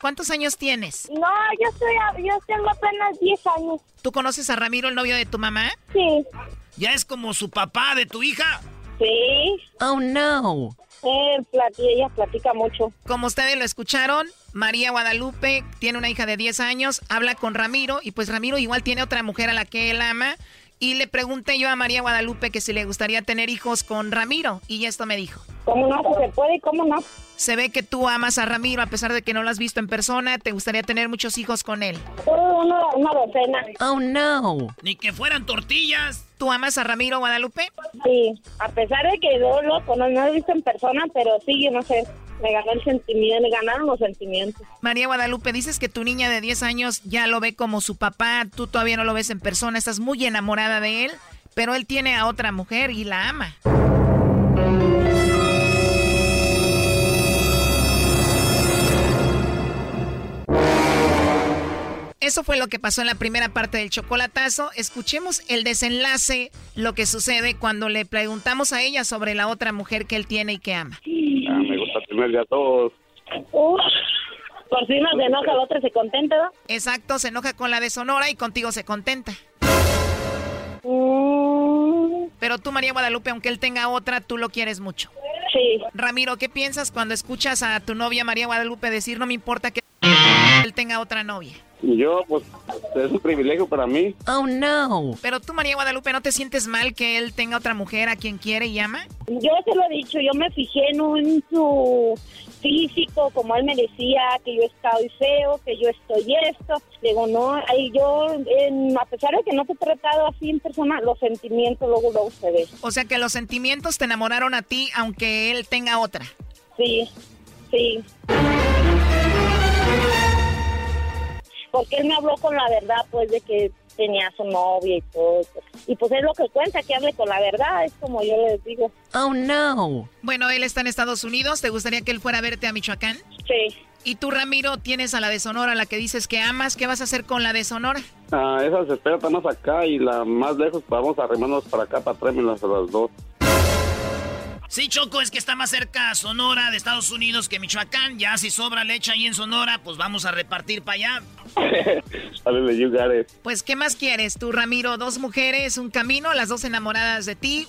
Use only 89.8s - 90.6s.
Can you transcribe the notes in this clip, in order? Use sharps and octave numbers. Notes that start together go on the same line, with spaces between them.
F3
D#3
A2
A#2
C3